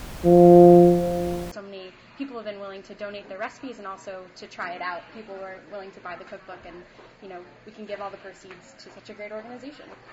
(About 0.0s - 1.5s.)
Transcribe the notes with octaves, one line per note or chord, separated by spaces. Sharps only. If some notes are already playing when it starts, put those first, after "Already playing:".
F3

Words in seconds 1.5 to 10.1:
so many people have been willing to donate their recipes and also to try it out. People were willing to buy the cookbook, and you know we can give all the proceeds to such a great organization.